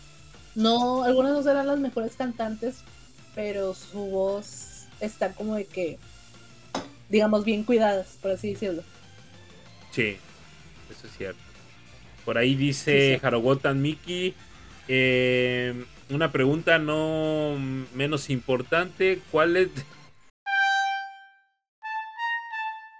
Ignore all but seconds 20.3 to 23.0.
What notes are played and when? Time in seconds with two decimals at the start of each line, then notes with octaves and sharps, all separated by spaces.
20.47 G5
21.84 A5
22.18 A#5
22.52 A5